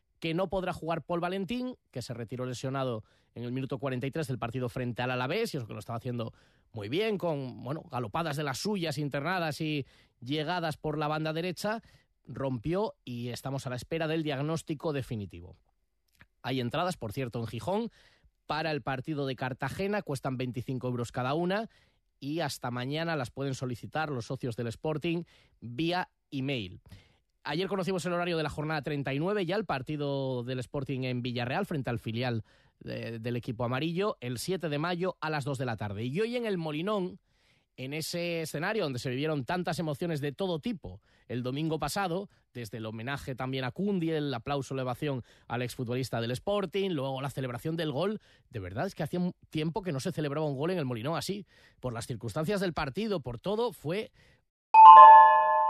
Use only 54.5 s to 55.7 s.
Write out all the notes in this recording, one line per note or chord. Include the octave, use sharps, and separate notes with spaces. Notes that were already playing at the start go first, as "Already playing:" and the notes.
A5
C6
D#5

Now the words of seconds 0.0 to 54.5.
que no podrá jugar Paul Valentín, que se retiró lesionado en el minuto 43 del partido frente al Alavés, y eso que lo estaba haciendo muy bien, con bueno, galopadas de las suyas internadas y llegadas por la banda derecha, rompió y estamos a la espera del diagnóstico definitivo. Hay entradas, por cierto, en Gijón para el partido de Cartagena, cuestan 25 euros cada una y hasta mañana las pueden solicitar los socios del Sporting vía email. Ayer conocimos el horario de la jornada 39, ya el partido del Sporting en Villarreal frente al filial del equipo amarillo, el 7 de mayo a las 2 de la tarde. Y hoy en el Molinón, en ese escenario donde se vivieron tantas emociones de todo tipo el domingo pasado, desde el homenaje también a Cundi, el aplauso, elevación al exfutbolista del Sporting, luego la celebración del gol, de verdad es que hacía tiempo que no se celebraba un gol en el Molinón así, por las circunstancias del partido, por todo, fue